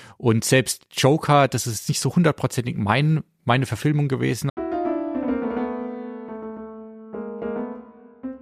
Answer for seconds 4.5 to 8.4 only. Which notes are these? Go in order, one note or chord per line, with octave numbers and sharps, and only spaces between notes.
E4 F#4
D#4 F4
D4 E4
C4 D4
B3
A#3 C4
A3 B3
A#3
A3 B3
A3
A3
A3
G#3 A#3
G#3 A#3
A3 B3
C4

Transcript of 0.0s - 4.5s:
und selbst Joker, das ist nicht so hundertprozentig mein meine Verfilmung gewesen.